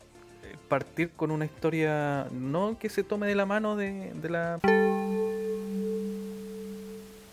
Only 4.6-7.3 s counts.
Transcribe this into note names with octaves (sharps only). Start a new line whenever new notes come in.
G3 A4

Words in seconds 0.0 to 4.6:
eh, partir con una historia no que se tome de la mano de, de la